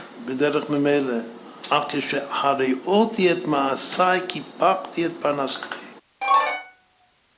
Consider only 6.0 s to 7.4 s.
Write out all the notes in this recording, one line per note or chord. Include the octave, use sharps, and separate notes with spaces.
G5
C#6
A5
D5
F#5